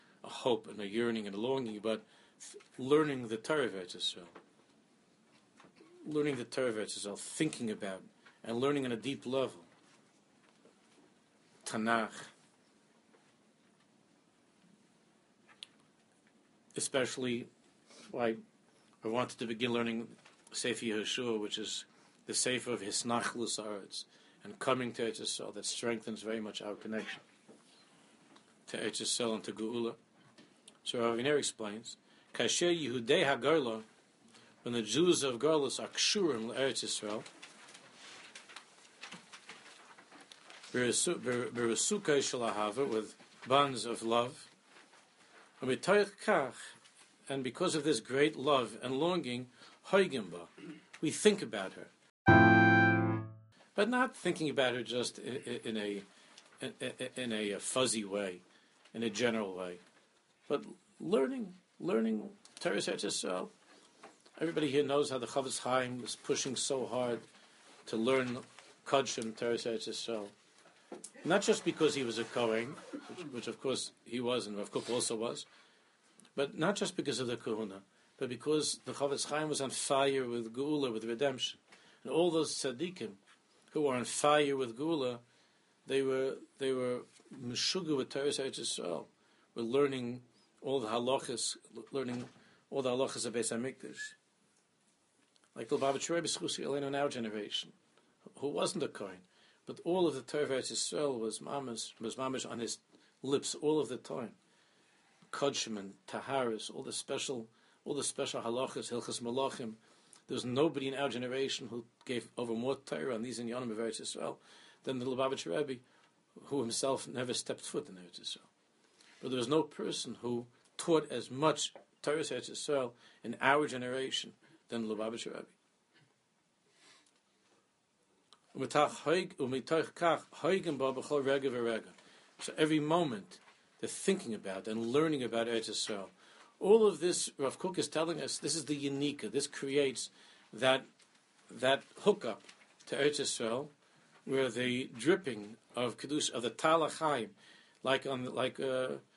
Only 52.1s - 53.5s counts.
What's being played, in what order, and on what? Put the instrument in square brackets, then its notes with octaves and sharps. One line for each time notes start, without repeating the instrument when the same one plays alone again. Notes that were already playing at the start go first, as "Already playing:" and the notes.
[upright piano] A2 F3 C4 E4 [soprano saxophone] G5